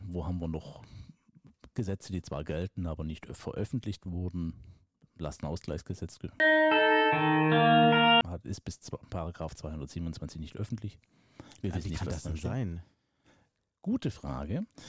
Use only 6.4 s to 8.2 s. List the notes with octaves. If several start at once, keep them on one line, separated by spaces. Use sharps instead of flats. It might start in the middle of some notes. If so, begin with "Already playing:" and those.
Already playing: D#4
A4
D#3
A#3
A#4